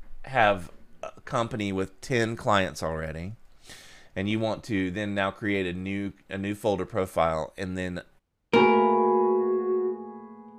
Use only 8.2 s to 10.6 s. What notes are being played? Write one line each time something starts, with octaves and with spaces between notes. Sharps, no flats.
A3 A#3 F#4 G#4 A#4 B4 C#6